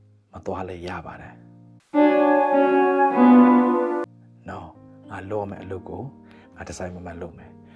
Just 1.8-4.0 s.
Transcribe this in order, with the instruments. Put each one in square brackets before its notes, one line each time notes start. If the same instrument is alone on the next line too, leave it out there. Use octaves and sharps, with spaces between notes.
[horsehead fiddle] D4 [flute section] F#4 C#5 G#5
[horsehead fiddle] C#4 [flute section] F#4 C#5 G#5
[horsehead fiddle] B3 [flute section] D4 F4 B4
[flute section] D4 F4 B4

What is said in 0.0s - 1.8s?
မသွားလဲရပါတယ်